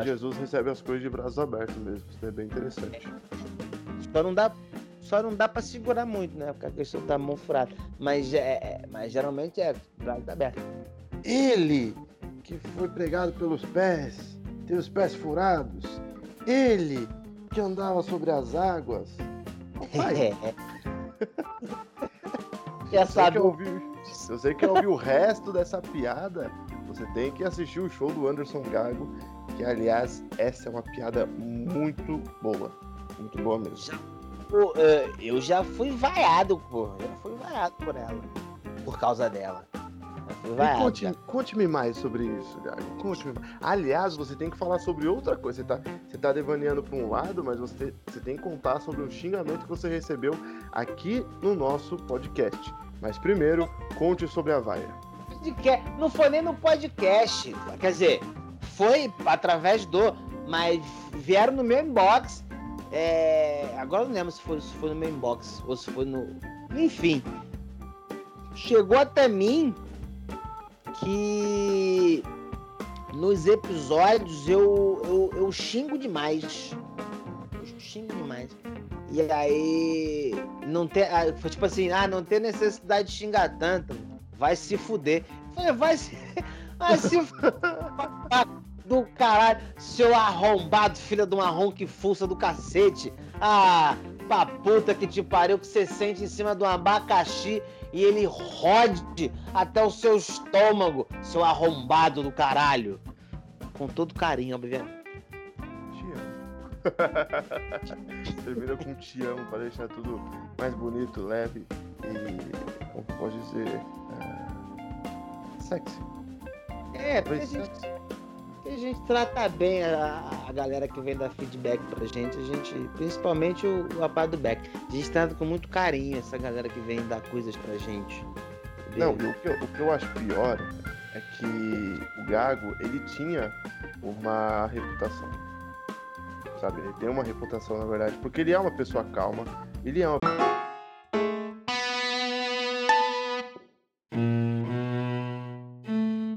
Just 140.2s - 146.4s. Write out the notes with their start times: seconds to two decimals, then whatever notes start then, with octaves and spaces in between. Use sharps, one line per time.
140.22 E3 E6
140.39 F4 F#4 G#4 C#6
141.13 G#3 A3 A4
141.68 B3
142.89 A5
144.11 A#2
144.67 B2
145.85 A3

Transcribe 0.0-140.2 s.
Jesus recebe as coisas de braços abertos mesmo. Isso é bem interessante. Só não dá, só não dá para segurar muito, né? Porque a questão da mão furada. Mas, é, é, mas geralmente é braços abertos. Ele que foi pregado pelos pés, tem os pés furados. Ele que andava sobre as águas. Pai, Já sabe. se você quer ouvir o resto dessa piada, você tem que assistir o show do Anderson Gago, que aliás, essa é uma piada muito boa. Muito boa mesmo. Pô, é, eu já fui vaiado, pô. Já fui vaiado por ela. Por causa dela. Conte, conte-me mais sobre isso, Gago. Conte-me Aliás, você tem que falar sobre outra coisa. Você tá, você tá devaneando para um lado, mas você, você tem que contar sobre um xingamento que você recebeu aqui no nosso podcast. Mas primeiro, conte sobre a vaia. Não foi nem no podcast. Quer dizer, foi através do. Mas vieram no meu inbox. É, agora não lembro se foi, se foi no meu inbox ou se foi no. Enfim. Chegou até mim que nos episódios eu, eu, eu xingo demais. Eu xingo demais. E aí, não tem. Ah, tipo assim, ah, não tem necessidade de xingar tanto. Vai se fuder. Falei, vai se. Vai se do caralho, seu arrombado, filha de um arrom que fuça do cacete. Ah, pra puta que te pariu, que você sente em cima do abacaxi e ele rode até o seu estômago, seu arrombado do caralho. Com todo carinho, obviamente. Te amo. Termina com te amo pra deixar tudo mais bonito, leve e, como pode dizer, é... sexy. É, porque a gente, a gente trata bem a, a, galera que vem dar feedback pra gente, a gente, principalmente o, o rapaz do Beck, a gente trata com muito carinho essa galera que vem dar coisas pra gente. Não, o que, eu, o que eu acho pior é que o Gago, ele tinha uma reputação. Sabe? Ele tem uma reputação, na verdade, porque ele é uma pessoa calma, ele é uma